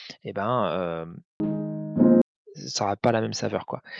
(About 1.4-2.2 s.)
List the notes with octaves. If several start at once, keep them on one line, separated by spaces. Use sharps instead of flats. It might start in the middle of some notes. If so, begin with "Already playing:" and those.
Already playing: D#3 G#3 D#4
A#2 F3 G#3 C4 D#4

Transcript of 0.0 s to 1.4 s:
et ben euh,